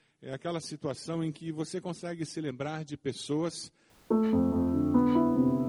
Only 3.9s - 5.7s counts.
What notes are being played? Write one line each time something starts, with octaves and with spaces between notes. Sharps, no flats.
A3
F2
F2
D3
B3
E4
C3